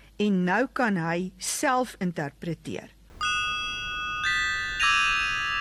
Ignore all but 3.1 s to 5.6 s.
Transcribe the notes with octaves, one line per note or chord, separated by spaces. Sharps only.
D#6 F#6 E7
G6 A6 B6
D6 E6 G#6 A#6 D#7 F7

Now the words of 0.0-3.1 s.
en nou kan hy self interpreteer.